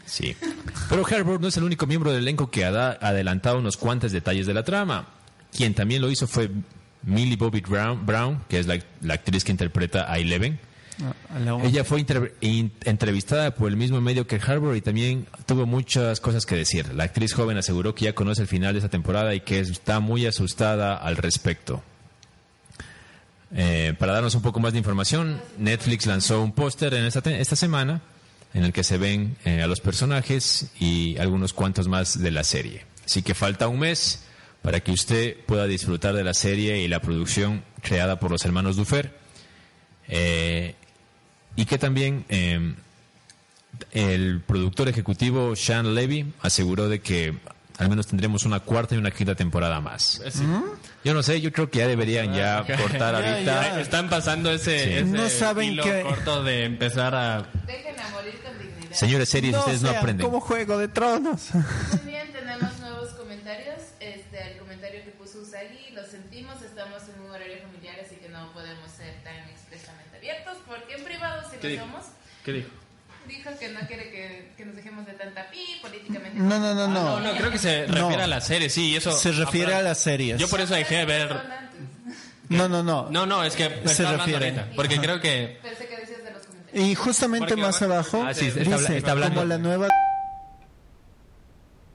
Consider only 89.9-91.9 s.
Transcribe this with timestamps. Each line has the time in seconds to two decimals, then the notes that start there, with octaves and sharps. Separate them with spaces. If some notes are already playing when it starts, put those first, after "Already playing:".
Already playing: G5